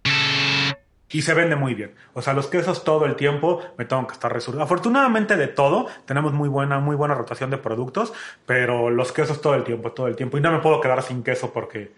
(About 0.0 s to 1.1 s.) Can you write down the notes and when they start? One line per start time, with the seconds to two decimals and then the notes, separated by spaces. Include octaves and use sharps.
0.06 C#3 A4